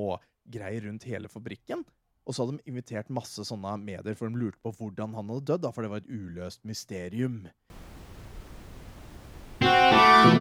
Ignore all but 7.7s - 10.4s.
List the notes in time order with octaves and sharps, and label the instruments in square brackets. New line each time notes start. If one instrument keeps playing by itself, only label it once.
[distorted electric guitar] C4 [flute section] F#4
[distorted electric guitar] A3 [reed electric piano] E4 [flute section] F#4 B5 D6
[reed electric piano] B2 E3 F4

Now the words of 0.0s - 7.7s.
smågreier rundt hele fabrikken. Og så hadde de invitert masse sånne medier, for de lurte på hvordan han hadde dødd, for det var et uløst mysterium.